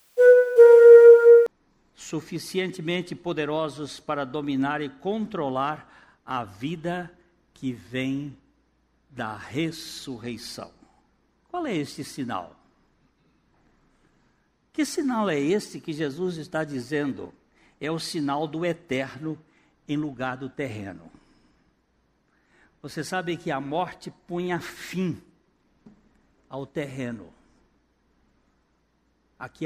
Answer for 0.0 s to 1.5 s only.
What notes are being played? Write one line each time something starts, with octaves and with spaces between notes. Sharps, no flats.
B4
A#4